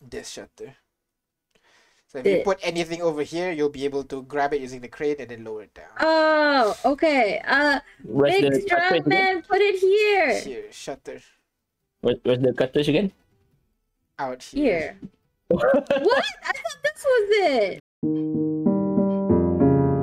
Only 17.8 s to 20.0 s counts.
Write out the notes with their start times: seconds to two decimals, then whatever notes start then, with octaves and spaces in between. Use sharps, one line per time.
18.03 D#3
18.34 D#3
18.66 G3
18.97 G3
19.29 F2
19.60 C#3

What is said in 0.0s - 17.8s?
This shutter. So if you put anything over here, you'll be able to grab it using the crane and then lower it down. Oh, okay. Uh, Where's big the strong man, put it here. Here, shutter Where, where's the cartridge again? out here. Here. what? I thought this was it.